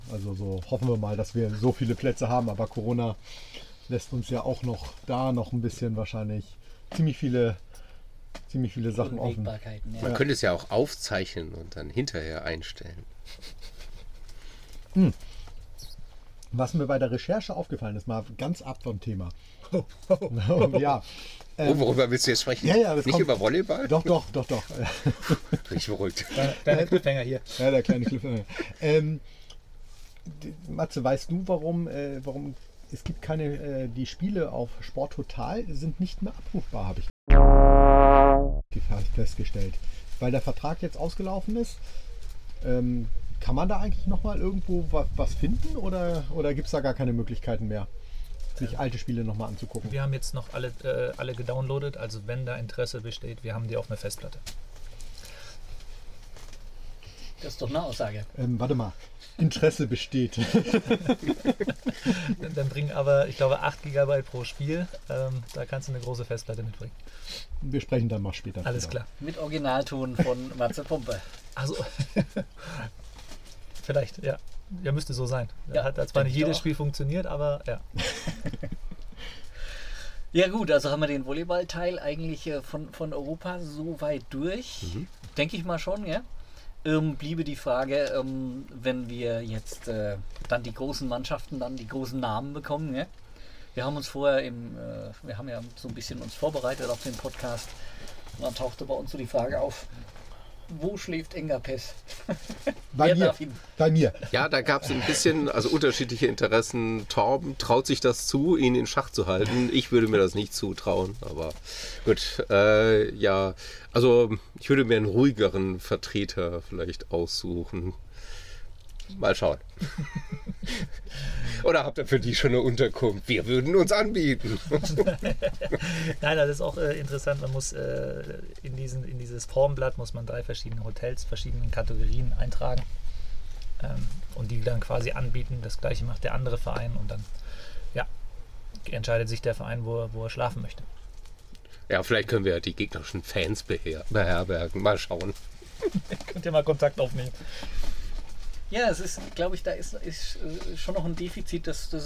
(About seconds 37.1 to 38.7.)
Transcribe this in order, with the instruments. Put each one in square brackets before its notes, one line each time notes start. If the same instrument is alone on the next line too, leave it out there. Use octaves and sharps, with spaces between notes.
[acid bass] D1 [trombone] C#3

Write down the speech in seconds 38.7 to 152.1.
ge- festgestellt. Weil der Vertrag jetzt ausgelaufen ist. Ähm, kann man da eigentlich nochmal irgendwo wa was finden oder, oder gibt es da gar keine Möglichkeiten mehr, sich alte Spiele nochmal anzugucken? Wir haben jetzt noch alle, äh, alle gedownloadet, also wenn da Interesse besteht, wir haben die auf einer Festplatte. Das ist doch eine Aussage. Ähm, warte mal, Interesse besteht. Dann bringen aber, ich glaube, 8 GB pro Spiel. Ähm, da kannst du eine große Festplatte mitbringen. Wir sprechen dann mal später. Alles drüber. klar. Mit Originalton von Matze Pumpe. Also, vielleicht, ja. Ja, müsste so sein. Ja, hat zwar nicht ich jedes auch. Spiel funktioniert, aber ja. Ja gut, also haben wir den Volleyballteil eigentlich äh, von, von Europa so weit durch. Denke ich mal schon, ja. Ähm, bliebe die Frage, ähm, wenn wir jetzt äh, dann die großen Mannschaften, dann die großen Namen bekommen, ja. Wir haben uns vorher im, äh, wir haben ja so ein bisschen uns vorbereitet auf den Podcast. Und dann tauchte bei uns so die Frage auf, wo schläft Engapes? Bei Wer mir. Bei mir. Ja, da gab es ein bisschen, also unterschiedliche Interessen. Torben traut sich das zu, ihn in Schach zu halten. Ich würde mir das nicht zutrauen, aber gut. Äh, ja, also ich würde mir einen ruhigeren Vertreter vielleicht aussuchen. Mal schauen. Oder habt ihr für die schon eine Unterkunft? Wir würden uns anbieten. Nein, das ist auch äh, interessant. Man muss äh, in, diesen, in dieses Formblatt muss man drei verschiedene Hotels, verschiedenen Kategorien eintragen ähm, und die dann quasi anbieten. Das gleiche macht der andere Verein und dann ja, entscheidet sich der Verein, wo er, wo er schlafen möchte. Ja, vielleicht können wir ja die gegnerischen Fans beher beherbergen. Mal schauen. Könnt ihr mal Kontakt aufnehmen. Ja, es ist, glaube ich, da ist, ist äh, schon noch ein Defizit, das, das